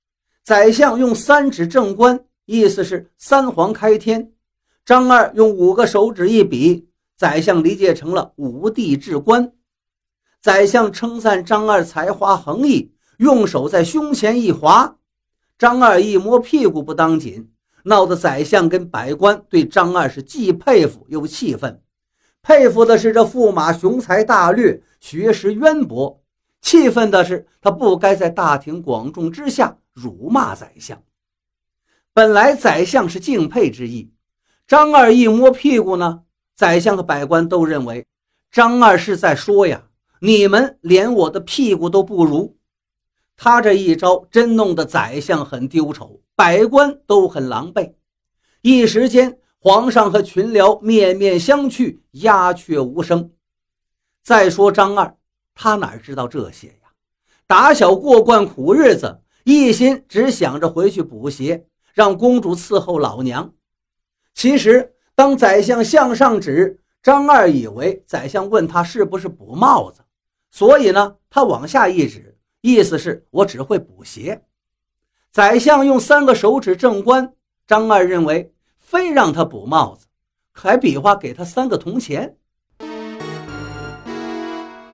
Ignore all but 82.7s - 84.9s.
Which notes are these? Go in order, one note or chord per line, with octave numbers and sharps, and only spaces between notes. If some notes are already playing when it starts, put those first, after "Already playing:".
A3 D#4
D#3 F#4 G#4 C#6 A#6
G#1 D3 F6
A#3 E4 F#4 G#4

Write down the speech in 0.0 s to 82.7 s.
宰相用三指正官，意思是三皇开天。张二用五个手指一比，宰相理解成了五帝治官。宰相称赞张二才华横溢，用手在胸前一划，张二一摸屁股不当紧，闹得宰相跟百官对张二是既佩服又气愤。佩服的是这驸马雄才大略，学识渊博。气愤的是，他不该在大庭广众之下辱骂宰相。本来宰相是敬佩之意，张二一摸屁股呢，宰相和百官都认为张二是在说呀：“你们连我的屁股都不如。”他这一招真弄得宰相很丢丑，百官都很狼狈。一时间，皇上和群僚面面相觑，鸦雀无声。再说张二。他哪知道这些呀？打小过惯苦日子，一心只想着回去补鞋，让公主伺候老娘。其实，当宰相向上指，张二以为宰相问他是不是补帽子，所以呢，他往下一指，意思是我只会补鞋。宰相用三个手指正官，张二认为非让他补帽子，还比划给他三个铜钱。